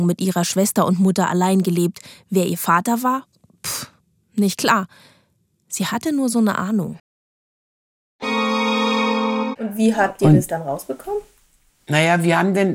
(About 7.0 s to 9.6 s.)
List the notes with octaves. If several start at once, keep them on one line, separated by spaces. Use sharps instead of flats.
A3 C4 A#4 C#6 D#6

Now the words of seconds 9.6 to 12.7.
Und wie habt ihr und, das dann rausbekommen? Naja, wir haben dann